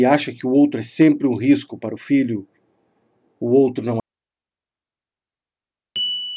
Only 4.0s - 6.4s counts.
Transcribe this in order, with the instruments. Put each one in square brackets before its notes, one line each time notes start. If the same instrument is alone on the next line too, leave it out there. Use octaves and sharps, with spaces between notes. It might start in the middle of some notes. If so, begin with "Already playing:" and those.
[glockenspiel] F#7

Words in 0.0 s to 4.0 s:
acha que o outro é sempre um risco para o filho, o outro não